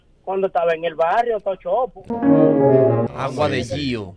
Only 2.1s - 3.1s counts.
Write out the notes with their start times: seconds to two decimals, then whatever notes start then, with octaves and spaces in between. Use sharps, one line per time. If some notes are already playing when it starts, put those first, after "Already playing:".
Already playing: A#3
2.22 D#3 C#4
2.41 C#3
2.52 C#3
2.59 C3 G#4
2.78 A#2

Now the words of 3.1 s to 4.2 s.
Agua sí, de. Gio.